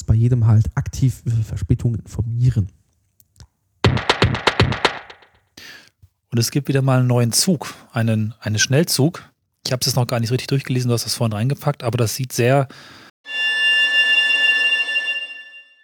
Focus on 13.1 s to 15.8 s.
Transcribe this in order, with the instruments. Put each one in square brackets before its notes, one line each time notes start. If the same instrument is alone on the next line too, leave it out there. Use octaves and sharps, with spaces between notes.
[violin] A6 F7